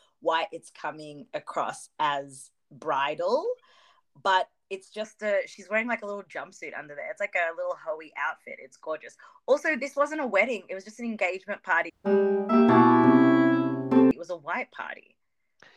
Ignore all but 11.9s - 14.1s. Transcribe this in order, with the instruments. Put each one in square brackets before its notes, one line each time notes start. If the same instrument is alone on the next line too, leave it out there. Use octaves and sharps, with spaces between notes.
[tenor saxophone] G3 [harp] G#3
[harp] A#3 G4 [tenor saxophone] E5
[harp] B2 A5 D6 [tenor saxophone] E4
[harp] C3 C4 C#4
C4 G4 A4